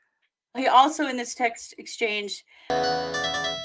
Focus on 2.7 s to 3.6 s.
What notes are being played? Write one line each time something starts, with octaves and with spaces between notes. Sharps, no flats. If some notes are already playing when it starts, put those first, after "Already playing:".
Already playing: E2 C#3 E3 B3
F#5
D5
E5
D5
E5